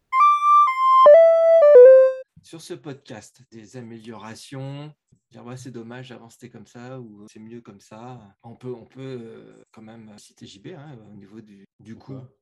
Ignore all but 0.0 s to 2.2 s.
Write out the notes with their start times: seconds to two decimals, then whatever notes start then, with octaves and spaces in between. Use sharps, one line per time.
0.12 C6
0.20 D6
0.67 C6
1.06 D5
1.14 E5
1.62 D5
1.75 B4
1.85 C5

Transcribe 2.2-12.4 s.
sur ce podcast, des améliorations Dire, ouais, c'est dommage, avant c'était comme ça, ou c'est mieux comme ça. On peut, on peut euh, quand même citer JB hein, au niveau du, du coup.